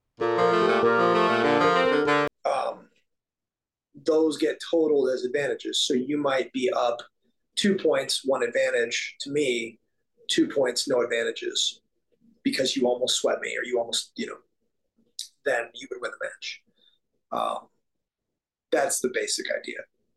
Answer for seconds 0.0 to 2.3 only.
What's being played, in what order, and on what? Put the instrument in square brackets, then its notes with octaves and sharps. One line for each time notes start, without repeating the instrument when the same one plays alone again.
[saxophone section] A#2 [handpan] A4
[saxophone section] F3 [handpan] A#4
[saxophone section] A3
[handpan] G4
[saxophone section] A#2
[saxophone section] A#2 [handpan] A#4
[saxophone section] F3
A3
A#2
[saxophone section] D3 [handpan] A4
[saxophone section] F3
[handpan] A#4
[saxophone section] C4
[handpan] A#4
[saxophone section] D3
[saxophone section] D3 [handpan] A4